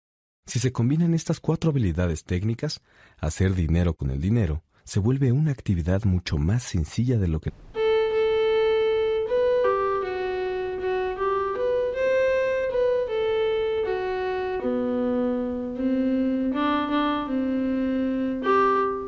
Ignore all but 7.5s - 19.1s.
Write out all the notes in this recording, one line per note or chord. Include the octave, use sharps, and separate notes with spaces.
A4
A4
B4
G4
F#4
F#4
G4
B4
C5
B4
A4
F#4
B3
C4
D4
D4
C4
G4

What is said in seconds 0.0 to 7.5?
Si se combinan estas cuatro habilidades técnicas, hacer dinero con el dinero, se vuelve una actividad mucho más sencilla de lo que